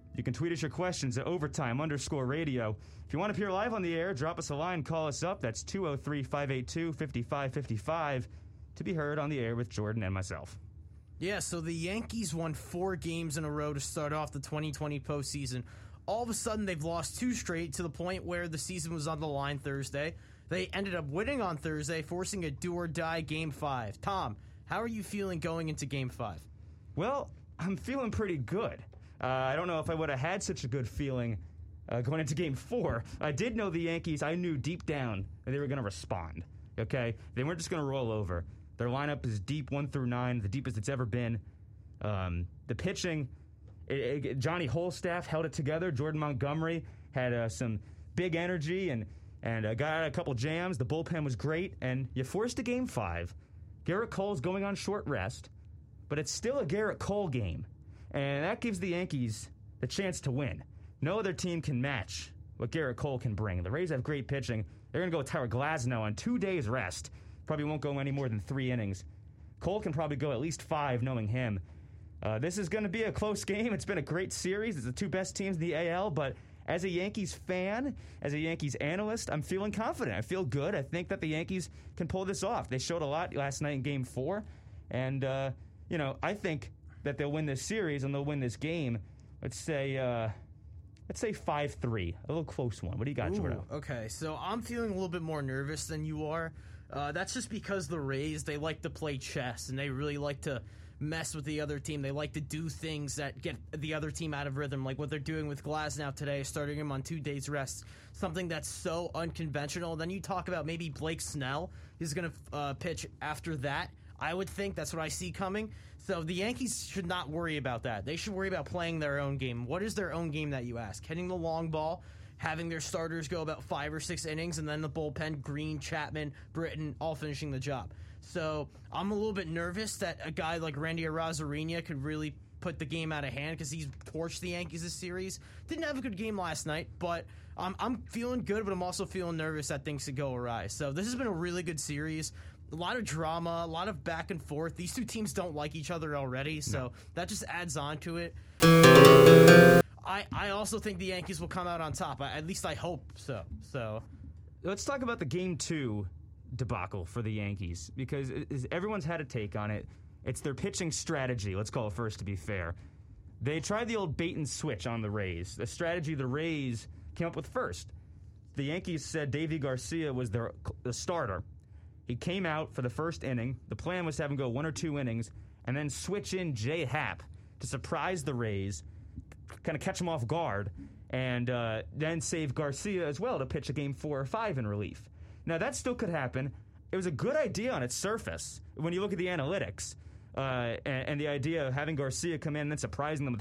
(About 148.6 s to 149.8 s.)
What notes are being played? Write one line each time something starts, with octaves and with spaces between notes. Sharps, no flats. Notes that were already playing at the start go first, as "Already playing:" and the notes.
E3
C3
C#3
C3
E3
F3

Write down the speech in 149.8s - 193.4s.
I, I also think the Yankees will come out on top. I, at least I hope so. So let's talk about the game two debacle for the Yankees because everyone's had a take on it. It's their pitching strategy. Let's call it first to be fair. They tried the old bait and switch on the Rays. The strategy the Rays came up with first. The Yankees said Deivi Garcia was their the starter. He came out for the first inning. The plan was to have him go one or two innings and then switch in Jay Happ to surprise the Rays kind of catch him off guard, and uh, then save Garcia as well to pitch a game four or five in relief. Now, that still could happen. It was a good idea on its surface when you look at the analytics uh, and, and, the idea of having Garcia come in and then surprising them with